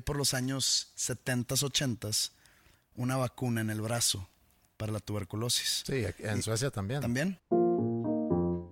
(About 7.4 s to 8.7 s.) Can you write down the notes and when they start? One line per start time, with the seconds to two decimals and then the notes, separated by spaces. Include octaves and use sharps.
7.51 F3 A#3 F4
7.78 A#2
8.04 A#3 D#4
8.30 F2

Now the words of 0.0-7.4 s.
por los años 70s, 80s una vacuna en el brazo para la tuberculosis. sí, en Y- Suecia también. ¿También?